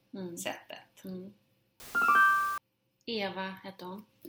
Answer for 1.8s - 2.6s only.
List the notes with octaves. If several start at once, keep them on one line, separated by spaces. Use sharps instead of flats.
F6
E6
D6
G6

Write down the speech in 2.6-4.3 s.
Eva hette hon.